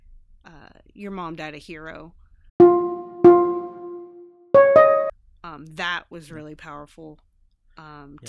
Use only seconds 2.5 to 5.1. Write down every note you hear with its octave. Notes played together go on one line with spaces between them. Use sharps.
F4
F4
C#5
D#5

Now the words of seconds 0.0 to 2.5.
uh, your mom died a hero.